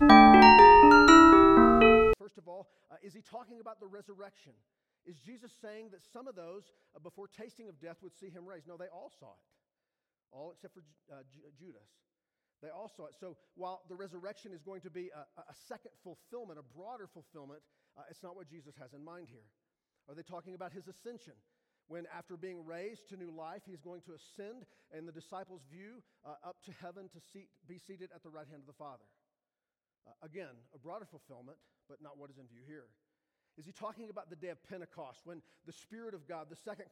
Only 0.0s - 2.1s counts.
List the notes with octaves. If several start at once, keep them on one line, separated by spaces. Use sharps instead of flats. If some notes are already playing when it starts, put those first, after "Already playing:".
Already playing: D4
A3 G5
F#4
A#5
G#4 A#5
D4
F6
E4 E6
G4
A#3
A4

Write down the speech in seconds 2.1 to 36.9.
First of all, uh, is he talking about the resurrection? Is Jesus saying that some of those, uh, before tasting of death, would see him raised? No, they all saw it, all except for uh, Judas. They all saw it. So while the resurrection is going to be a, a second fulfillment, a broader fulfillment, uh, it's not what Jesus has in mind here. Are they talking about his ascension? when, after being raised to new life, he's going to ascend, in the disciples' view, uh, up to heaven to seat, be seated at the right hand of the Father. Uh, again, a broader fulfillment, but not what is in view here. Is he talking about the day of Pentecost when the Spirit of God, the second